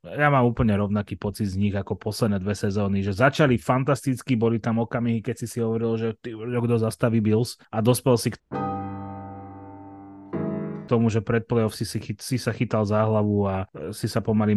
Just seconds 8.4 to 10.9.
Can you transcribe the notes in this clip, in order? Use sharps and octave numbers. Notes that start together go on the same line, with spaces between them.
C#2 G2 A4 B4 G5 D#6
F#2 D#3 G#3 D#4 E4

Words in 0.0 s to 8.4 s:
Ja mám úplne rovnaký pocit z nich ako posledné dve sezóny, že začali fantasticky, boli tam okamihy, keď si si hovoril, že ty, kto zastaví Bills a dospel si k